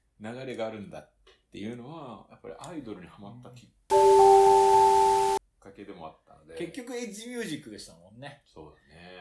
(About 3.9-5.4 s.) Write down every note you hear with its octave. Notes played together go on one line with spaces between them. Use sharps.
G4 D5 A5
G5
A5
A5